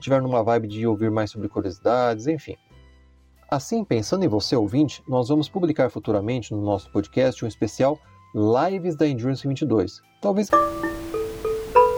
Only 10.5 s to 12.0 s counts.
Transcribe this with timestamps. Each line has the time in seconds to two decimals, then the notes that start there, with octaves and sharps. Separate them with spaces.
10.53 E4 D5 D6
10.83 E4
11.14 A4
11.45 A4
11.75 A4 B4 B5